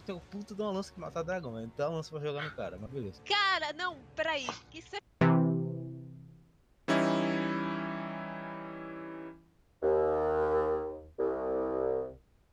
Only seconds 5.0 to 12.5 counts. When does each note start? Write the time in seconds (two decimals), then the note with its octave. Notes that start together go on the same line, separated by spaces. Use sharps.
5.21 C3 E3
6.88 E3 G3 C#4 D#4 E4
9.83 D#2
11.19 C2